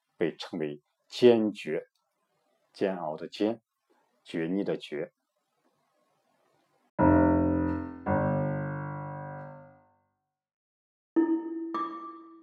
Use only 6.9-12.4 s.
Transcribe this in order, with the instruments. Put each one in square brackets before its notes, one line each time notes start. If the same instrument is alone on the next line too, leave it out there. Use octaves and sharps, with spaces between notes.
[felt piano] F1
G1
[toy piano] E4
D6